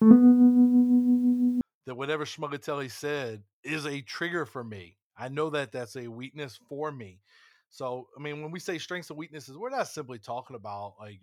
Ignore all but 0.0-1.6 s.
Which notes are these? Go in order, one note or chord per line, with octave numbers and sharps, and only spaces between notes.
A3
B3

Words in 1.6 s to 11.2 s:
that whatever Schmugatelli said is a trigger for me. I know that that's a weakness for me. So, I mean, when we say strengths and weaknesses, we're not simply talking about like